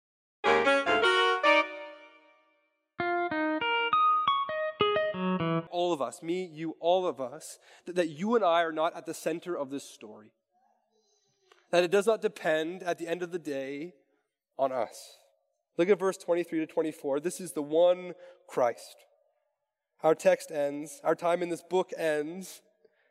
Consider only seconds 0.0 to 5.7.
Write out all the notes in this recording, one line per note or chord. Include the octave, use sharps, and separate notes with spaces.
D#2 G#3 A#3 C#4 G4 G#4
C#4
D2 G#2 A3 F4 F5
F#4 A#4
D#4 D5
F4
D#4
A#4
D#6
C#6
D#5
G#4
D#5
F#3
E3